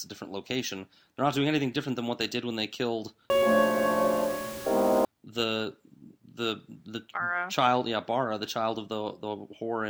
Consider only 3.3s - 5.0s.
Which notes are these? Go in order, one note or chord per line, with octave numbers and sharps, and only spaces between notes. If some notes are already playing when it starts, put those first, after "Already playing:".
Already playing: C#5
C#3 F3 A3 D4
C3 D#3 G#3 B3 E4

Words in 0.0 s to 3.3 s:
a different location. They're not doing anything different than what they did when they killed